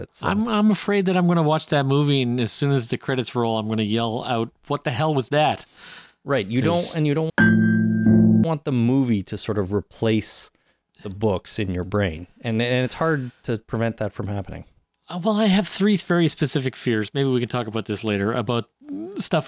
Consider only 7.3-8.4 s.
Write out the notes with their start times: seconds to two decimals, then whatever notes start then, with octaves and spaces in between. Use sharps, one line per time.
7.38 A2 F3 G6
8.06 A2 F3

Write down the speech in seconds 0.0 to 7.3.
it. So I'm I'm afraid that I'm going to watch that movie, and as soon as the credits roll, I'm going to yell out, "What the hell was that?" right, You don't, and you don't